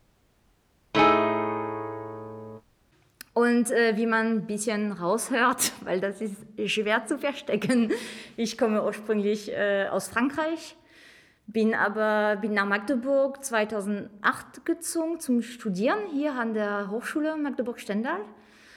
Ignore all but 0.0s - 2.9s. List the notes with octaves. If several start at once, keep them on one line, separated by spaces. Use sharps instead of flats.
A2 A3 D#4 G#4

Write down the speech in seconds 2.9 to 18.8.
Und äh, wie man ein bisschen raushört, weil das ist schwer zu verstecken, ich komme ursprünglich äh, aus Frankreich, bin aber bin nach Magdeburg 2008 gezogen zum Studieren hier an der Hochschule Magdeburg-Stendal.